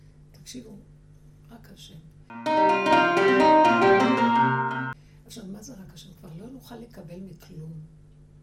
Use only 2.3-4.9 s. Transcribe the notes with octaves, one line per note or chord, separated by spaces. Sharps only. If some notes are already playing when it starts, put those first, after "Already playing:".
Already playing: A#2
D#4
G3
F4
D#4
F3 F4
G3 G4
C4
D#4
A#2 F4
G3 G4
A#3 C4 C5
A#3 A#4
C3
C3